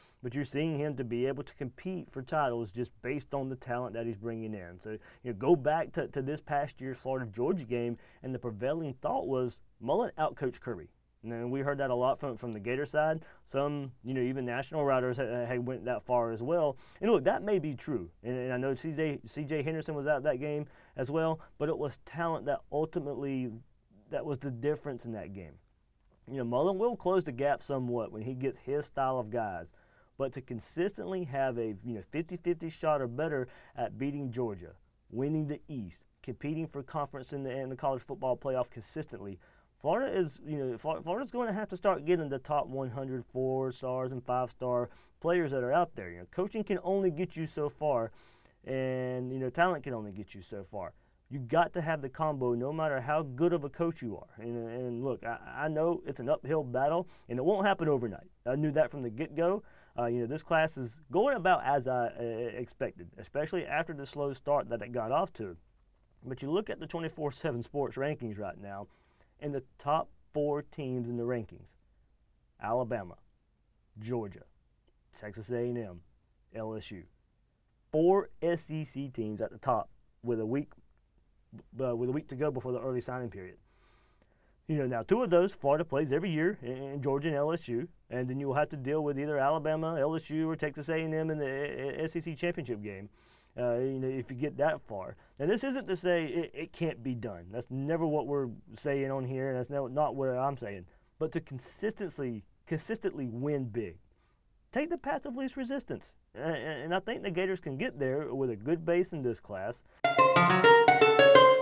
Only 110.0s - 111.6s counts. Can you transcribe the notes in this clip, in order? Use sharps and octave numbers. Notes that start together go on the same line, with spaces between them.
F5
C5
F3
F#3
A#4
F#5
A4
C#5
C5